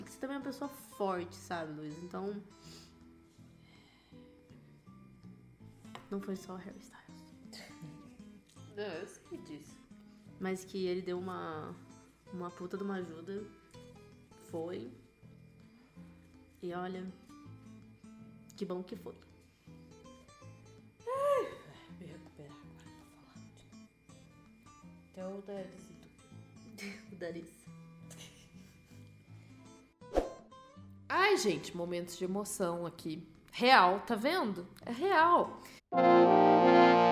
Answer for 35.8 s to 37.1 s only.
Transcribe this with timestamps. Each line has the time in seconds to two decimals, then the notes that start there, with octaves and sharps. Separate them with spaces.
35.93 A#2 F3 C4 F4
36.27 D#4 G4
36.61 C4 F4